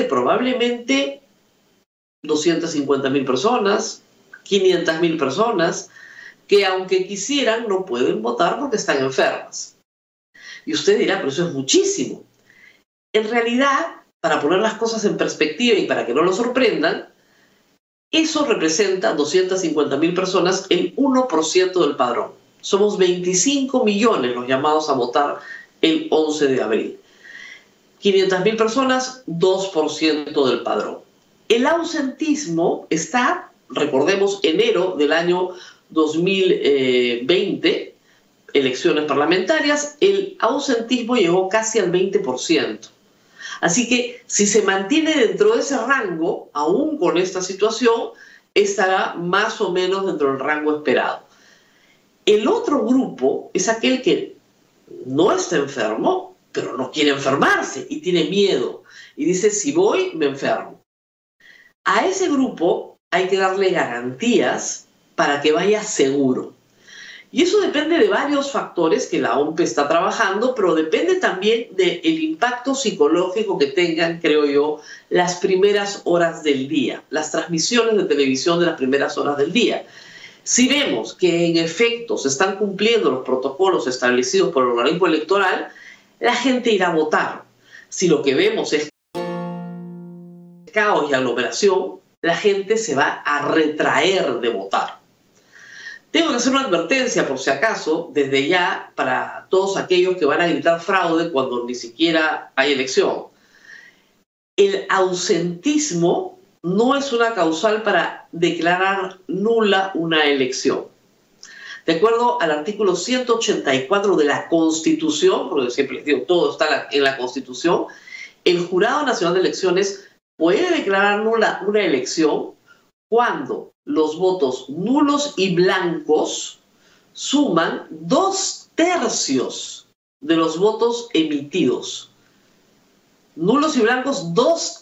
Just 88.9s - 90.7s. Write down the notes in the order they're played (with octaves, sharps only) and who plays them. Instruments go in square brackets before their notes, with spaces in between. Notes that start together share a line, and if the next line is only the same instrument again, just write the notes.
[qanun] F3 A#3 A#4 C#6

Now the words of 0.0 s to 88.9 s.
probablemente 250 mil personas, 500 mil personas, que aunque quisieran no pueden votar porque están enfermas. Y usted dirá, pero eso es muchísimo. En realidad, para poner las cosas en perspectiva y para que no lo sorprendan, eso representa 250 mil personas, el 1% del padrón. Somos 25 millones los llamados a votar el 11 de abril. 500 mil personas, 2% del padrón. El ausentismo está, recordemos, enero del año 2020, elecciones parlamentarias, el ausentismo llegó casi al 20%. Así que si se mantiene dentro de ese rango, aún con esta situación, estará más o menos dentro del rango esperado. El otro grupo es aquel que no está enfermo, pero no quiere enfermarse y tiene miedo. Y dice, si voy, me enfermo. A ese grupo hay que darle garantías para que vaya seguro. Y eso depende de varios factores que la OMP está trabajando, pero depende también del impacto psicológico que tengan, creo yo, las primeras horas del día, las transmisiones de televisión de las primeras horas del día. Si vemos que en efecto se están cumpliendo los protocolos establecidos por el organismo electoral, la gente irá a votar. Si lo que vemos es